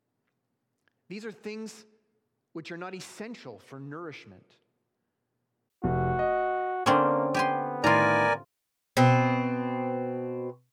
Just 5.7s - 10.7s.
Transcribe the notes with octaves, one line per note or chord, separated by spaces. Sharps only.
F1 F#4
D#5
D3 A#3 C4 C#4 A4 D6
B3 G4 G#5 C6
A2 D#3 F4 A#4 D5 G#5 A#5
B2 C4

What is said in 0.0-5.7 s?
These are things which are not essential for nourishment